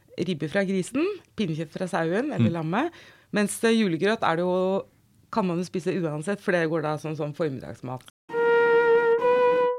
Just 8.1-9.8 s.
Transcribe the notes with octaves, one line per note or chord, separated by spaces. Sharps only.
A#4
B4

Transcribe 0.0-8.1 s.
Ribbe fra grisen, pinnekjøtt fra sauen eller mm. lammet. Mens julegrøt er det jo kan man jo spise uansett, for det går da som sånn formiddagsmat.